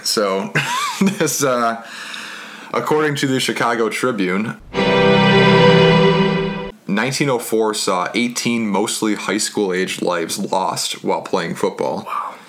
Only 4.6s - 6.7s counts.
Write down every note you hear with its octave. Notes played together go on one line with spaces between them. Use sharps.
C3 E3 F#3 G3 A#4 B4